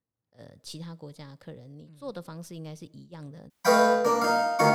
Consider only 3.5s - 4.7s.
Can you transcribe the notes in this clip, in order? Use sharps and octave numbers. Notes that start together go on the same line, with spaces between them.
A3 B4 D#5 F5 G5 B5
A#3 D4
D#4 F5
D2 D#3 D#4 F5 C#6